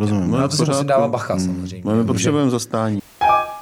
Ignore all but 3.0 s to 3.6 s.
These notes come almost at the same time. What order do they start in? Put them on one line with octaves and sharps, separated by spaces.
G#5 G5 D#5 D6